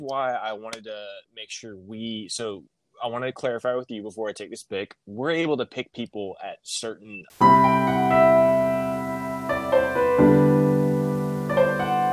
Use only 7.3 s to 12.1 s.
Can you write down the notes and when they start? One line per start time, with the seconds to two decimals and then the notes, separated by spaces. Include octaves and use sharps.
7.40 C3 G3 C4 B5
7.64 G5
7.87 F#5
8.11 E5
9.49 D5
9.72 C5
9.95 B4
10.18 D3 G3 B3 D4
11.49 D5
11.57 C5
11.79 F#5